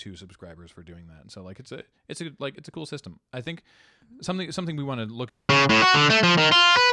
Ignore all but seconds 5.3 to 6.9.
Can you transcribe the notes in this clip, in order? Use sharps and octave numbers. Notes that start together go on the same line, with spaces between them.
C#3
A2
F#4
D3
A3
F3
D#3
F4
B4